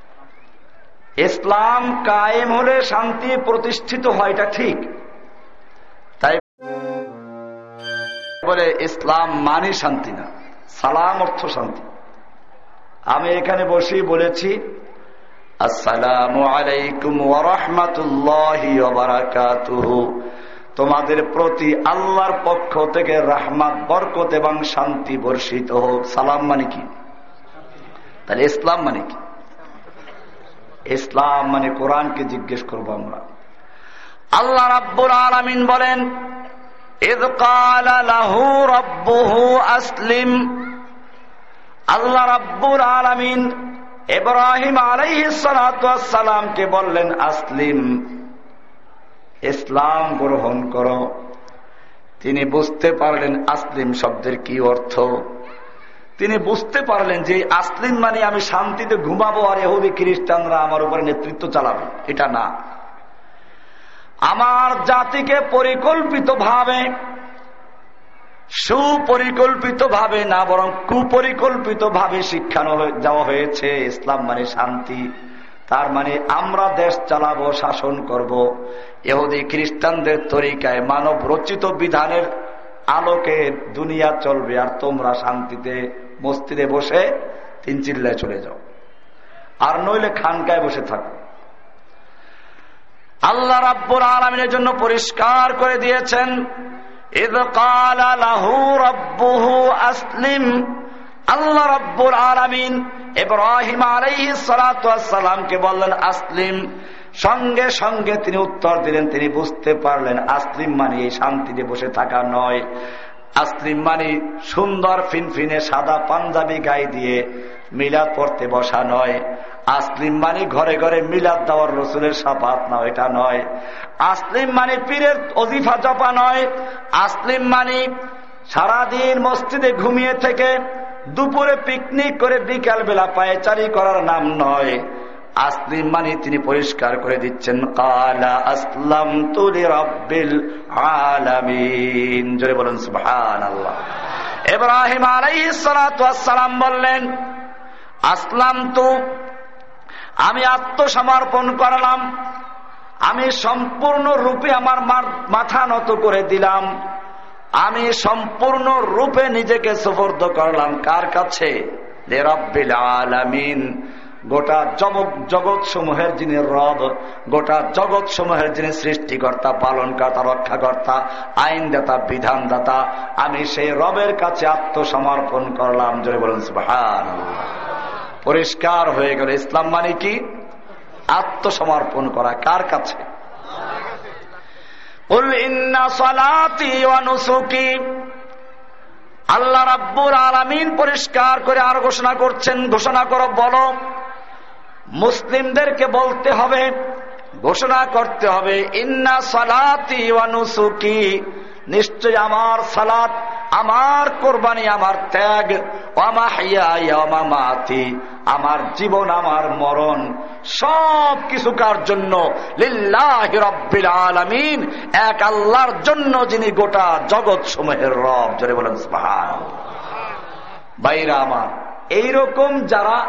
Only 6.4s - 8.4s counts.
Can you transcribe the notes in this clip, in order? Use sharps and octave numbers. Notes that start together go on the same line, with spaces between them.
C#3 C4 C5
A#2
D5 G6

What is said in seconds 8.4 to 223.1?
বলে ইসলাম মানে শান্তি না, সালাম অর্থ শান্তি। আমি এখানে বসেই বলেছি, আসসালাম আলাইকুম ওরহমতুল্লাহ তোমাদের প্রতি আল্লাহর পক্ষ থেকে রাহমাত, বরকত এবং শান্তি বর্ষিত হোক। সালাম মানে কি? তাহলে ইসলাম মানে কি? ইসলাম মানে কোরআনকে জিজ্ঞেস করব আমরা। আল্লাহ রাব্বুল আলমিন বলেন আসলিম। আল্লাহ রাব্বুল আলমিন এব্রাহিম আলাইসালামকে বললেন, আসলিম, ইসলাম গ্রহণ করো। তিনি বুঝতে পারলেন, আসলিম শব্দের কি অর্থ? তিনি বুঝতে পারলেন যে আসলিম মানে আমি শান্তিতে ঘুমাবো আর এহুদি খ্রিস্টানরা আমার উপরে নেতৃত্ব চালাবে। এটা না। আমার জাতিকে পরিকল্পিত ভাবে সুপরিকল্পিত ভাবে না, বরং কুপরিকল্পিত ভাবে শিক্ষানো যাওয়া হয়েছে। ইসলাম মানে শান্তি। তার মানে আমরা দেশ চালাবো, শাসন করব। এহুদি খ্রিস্টানদের তরিকায় মানব রচিত বিধানের আলোকে দুনিয়া চলবে আর তোমরা শান্তিতে মস্তিদে বসে তিন চিল্লায় চলে যাও। আর নইলে খানকায় বসে থাকো। আল্লাহ রাব্বুর আলমিনের জন্য পরিষ্কার করে দিয়েছেন আসলিম। আল্লাহ রব্বুর আলমিন ইব্রাহিম আলাইসালামকে বললেন, আসলিম। সঙ্গে সঙ্গে তিনি উত্তর দিলেন, তিনি বুঝতে পারলেন, আসলিম মানে এই শান্তিতে বসে থাকা নয়। আসলিম মানে সুন্দর ফিনফিনে সাদা পাঞ্জাবি গায়ে দিয়ে মিলাদ পড়তে বসা নয়। আসলিম মানে ঘরে ঘরে মিলাদ দেওয়ার রসুলের সাপাত না, এটা নয়। আসলিম মানে পীরের অজিফা জপা নয়। আসলিম মানে সারাদিন মসজিদে ঘুমিয়ে থেকে দুপুরে পিকনিক করে বিকাল বেলা পায়চারি করার নাম নয়। আসলিম মানে তিনি পরিষ্কার করে দিচ্ছেন, কালা আসলাম তুলি রব্বিল আলামিন। জোরে বলুন সুবহান আল্লাহ ইব্রাহিম আলাইহিসসালাম বললেন আসলাম তো আমি আত্মসমর্পণ করলাম, আমি সম্পূর্ণ রূপে আমার মাথা নত করে দিলাম, আমি সম্পূর্ণ রূপে নিজেকে সুপর্দ করলাম। কার কাছে? আলামিন। গোটা জগৎ জগৎ সমূহের যিনি রব, গোটা জগৎ সমূহের যিনি সৃষ্টিকর্তা, পালনকর্তা, রক্ষাকর্তা, আইনদাতা, বিধানদাতা, আমি সেই রবের কাছে আত্মসমর্পণ করলাম। জোরে বলুন সুহান পরিষ্কার হয়ে গেল। ইসলাম মানে কি? আত্মসমর্পণ করা। কার কাছে? আল্লাহ রাব্বুর আলমিন পরিষ্কার করে আর ঘোষণা করছেন, ঘোষণা করো, বলো মুসলিমদেরকে বলতে হবে, ঘোষণা করতে হবে, ইন্না সালাতি ওয়ানুসুকি নিশ্চয় আমার সালাত, আমার কোরবানি, আমার ত্যাগ আমার জীবন, আমার মরণ, সব কিছু কার জন্য? এক আল্লাহর জন্য যিনি গোটা জগৎ সমূহের রব। জোরে বলেন বাইরা আমার। এইরকম যারা